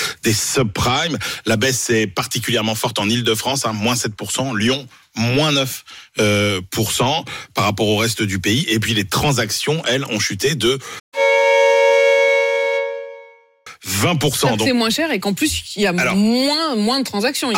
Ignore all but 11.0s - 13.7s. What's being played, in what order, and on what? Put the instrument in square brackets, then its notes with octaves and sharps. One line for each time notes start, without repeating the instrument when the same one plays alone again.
[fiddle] A#4 C#5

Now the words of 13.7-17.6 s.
20%. C'est moins cher et qu'en plus il y a Alors, moins moins de transactions, il